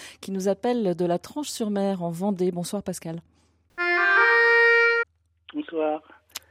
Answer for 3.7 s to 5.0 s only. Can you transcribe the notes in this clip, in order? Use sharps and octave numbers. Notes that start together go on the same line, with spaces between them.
F4
G4
A#4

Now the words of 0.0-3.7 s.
qui nous appelle de la Tranche-sur-Mer en Vendée. Bonsoir Pascal.